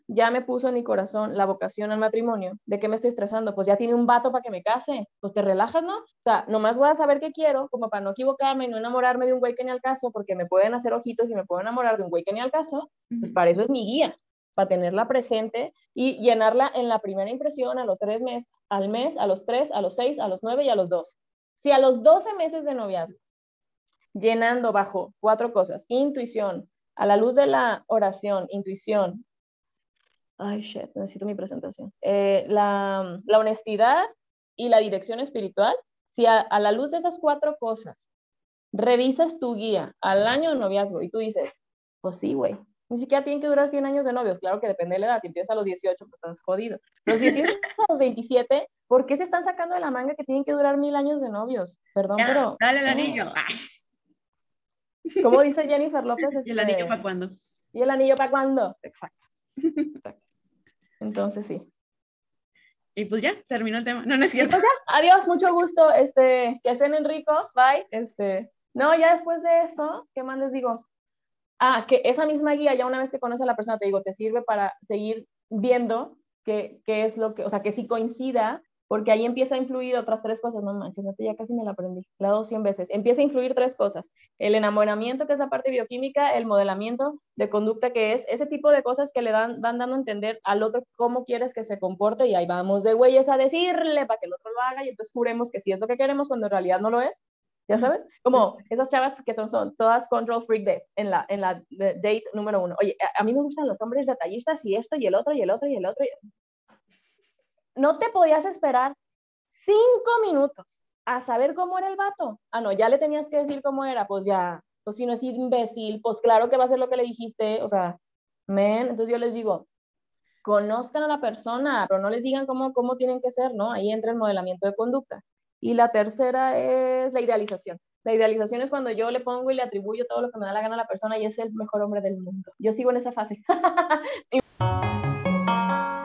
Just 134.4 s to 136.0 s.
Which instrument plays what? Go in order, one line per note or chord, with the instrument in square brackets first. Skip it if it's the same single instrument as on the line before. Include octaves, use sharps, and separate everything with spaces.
[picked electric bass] A#2 [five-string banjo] F#3
[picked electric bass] F#2
[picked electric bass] G#2 [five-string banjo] G#4
[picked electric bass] G#2
[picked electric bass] C#3 [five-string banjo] G#4
[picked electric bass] F#3 [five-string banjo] C#5
[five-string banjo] A#3
C#4